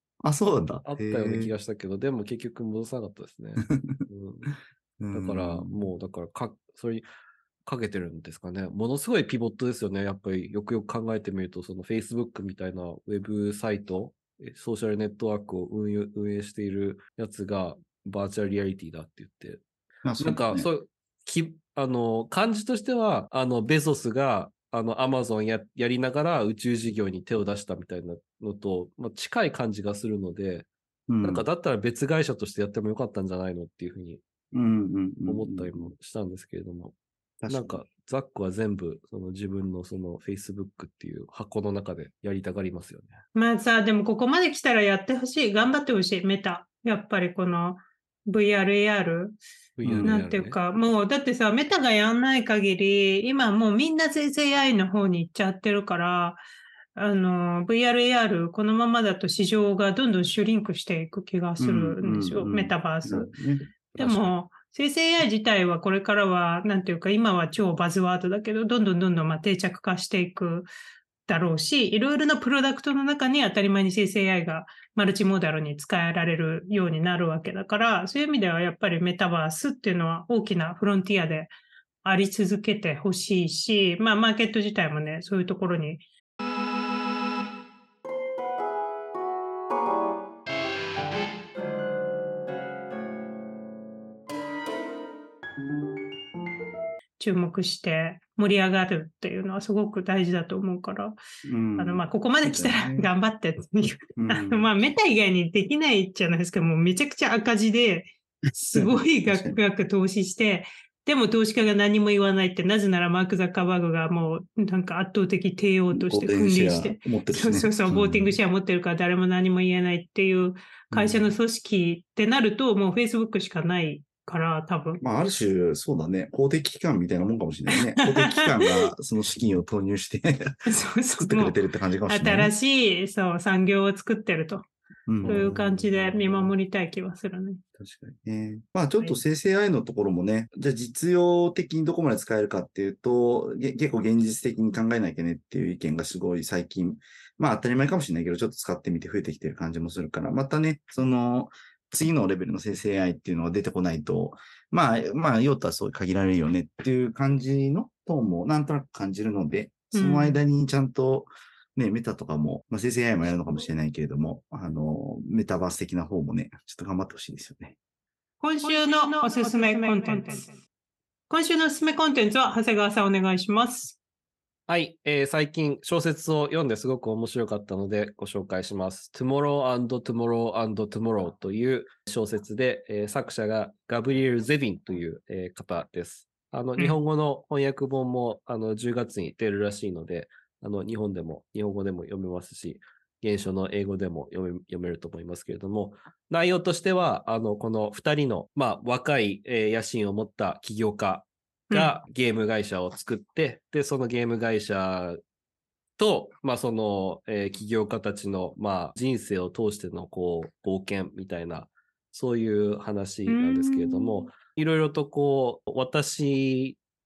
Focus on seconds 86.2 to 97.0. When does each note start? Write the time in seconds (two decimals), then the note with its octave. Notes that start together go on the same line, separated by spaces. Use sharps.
86.39 G#3 B3 E6
88.05 C5 C6
88.38 B4 F#5
88.58 G#4 E5
89.14 F#4
89.70 A#3 G#4 B4 C#5
89.86 G3 E4
90.47 C#3 E4 C5 C#5
90.63 G4
90.76 G2 E3
90.96 D3 G5
91.12 E2 F3 G#3 G#4 A4
91.55 D3 D#3 F#3 G#3 F4 C5
91.78 F#6
92.47 C#3 C#4 F#4 B4 F5
92.90 A2 C#5
94.29 D3 D4 D#4 A#4 B5
94.66 D2 C4 E4 A4
95.43 G#6
95.57 C#3
95.69 D3
95.82 G4
95.97 C#7
96.12 F7
96.34 F3
96.46 C7
96.59 A#4
96.73 E5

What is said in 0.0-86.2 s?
あ、そうなんだ。あったような気ががしたけど、でも結局戻さなかったですね。うんだから、もう、だからか、それにかけてるんですかね。ものすごいピボットですよね。やっぱりよくよく考えてみると、その Facebook みたいなウェブサイト、えソーシャルネットワークを運営運営しているやつがバーチャルリアリティだって言って、なんか、そそう、き、あの、感じとしては、あの、ベゾスが、あの、アマゾンや、やりながら宇宙事業に手を出したみたいなのと、まあ、近い感じがするので、うん、なんかだったら別会社としてやってもよかったんじゃないのっていうふうに思ったりもしたんですけれども、確 なんか、ザックは全部、その自分のその Facebook っていう箱の中でやりたがりますよね。まあさ、でもここまで来たらやってほしい。頑張ってほしい。メタ。やっぱりこの VR、AR。VR なんていうか、もう、だってさ、メタがやんない限り、今もうみんな生成 AI の方に行っちゃってるから、あの、VR、AR、このままだと市場がどんどんシュリンクしていく気がするんですよ。うんうんうんメタバース。ね でも、生成 AI 自体はこれからは、なんていうか、今は超バズワードだけど、どんどんどんどんま定着化していく だろうし、いろいろなプロダクトの中に当たり前に生成 AI がマルチモーダルに使えられるようになるわけだから、そういう意味ではやっぱりメタバースっていうのは大きなフロンティアで あり続けてほしいし、まあマーケット自体もね、そういうところに